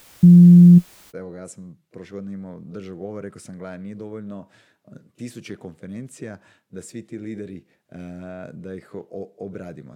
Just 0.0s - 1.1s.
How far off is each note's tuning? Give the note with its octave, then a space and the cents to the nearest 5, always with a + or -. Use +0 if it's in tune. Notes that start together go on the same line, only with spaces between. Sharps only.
F3 +5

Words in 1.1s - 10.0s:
Evo ja sam prošle godine imao držao govor, rekao sam, gledaj, nije dovoljno tisuće konferencija da svi ti lideri e, da ih obradimo.